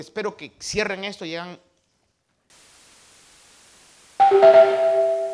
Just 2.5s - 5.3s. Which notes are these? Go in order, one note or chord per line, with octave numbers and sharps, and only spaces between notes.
G5
G4
E5
E5